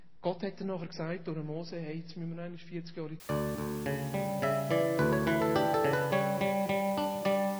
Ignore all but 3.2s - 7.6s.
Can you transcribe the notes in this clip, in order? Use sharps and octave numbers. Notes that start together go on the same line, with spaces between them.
D2 D5
D2
C#3
G3
C#3 E5
E3 D5
D2 B4
C#5
E3 B4
A4
D4 G4
A4
C#3
B4
G3 C#5
G3
G3
D4
G3 D5